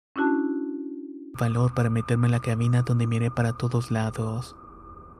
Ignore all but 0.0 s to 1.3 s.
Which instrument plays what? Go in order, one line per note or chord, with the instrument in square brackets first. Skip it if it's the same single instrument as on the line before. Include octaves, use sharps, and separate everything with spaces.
[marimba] C#4 D4 E4 F#4 A5